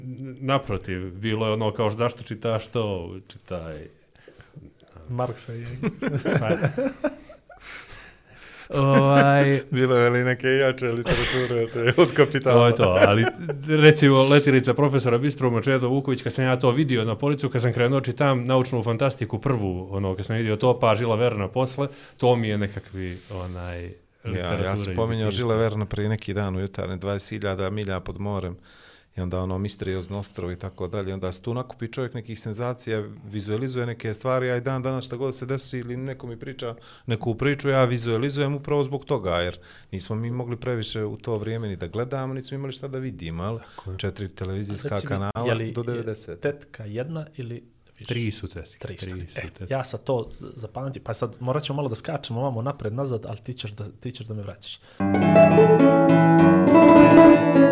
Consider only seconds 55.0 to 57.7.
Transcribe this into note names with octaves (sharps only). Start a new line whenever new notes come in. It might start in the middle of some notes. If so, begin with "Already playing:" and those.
Already playing: G2
F#5
E3
E5
E3
A4
E3 C#4
E3
F#2
F#2 D4
E4
D4
E4
E3 D4
E4
D4
E4
E3 D4
C#4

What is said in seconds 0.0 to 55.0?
naprotiv, bilo je ono kao zašto čitaš to, čitaj. Marksa i Pa, ovaj, Bilo je li neke jače literature to je od kapitala? to je to, ali recimo letirica profesora Bistruma Čedo Vuković, kad sam ja to vidio na policu, kad sam krenuo čitam naučnu fantastiku prvu, ono, kad sam vidio to, pa Žila Verna posle, to mi je nekakvi, onaj, Ja, literatura ja sam pominjao. Žile Verna prije neki dan u jutarnje, 20.000 milja pod morem i onda ono misteriozno ostrovo i tako dalje. Onda se tu nakupi čovjek nekih senzacija, vizualizuje neke stvari, a i dan danas šta god se desi ili neko mi priča neku priču, ja vizualizujem upravo zbog toga, jer nismo mi mogli previše u to vrijeme ni da gledamo, nismo imali šta da vidimo, ali četiri televizijska Reci mi, kanala je li- do je 90. Tetka jedna ili Više. Tri su tetke. Tri Tri tri su e, ja sad to zapamtim, pa sad morat ćemo malo da skačemo ovamo napred, nazad, ali ti ćeš da, ti ćeš da me vraćaš.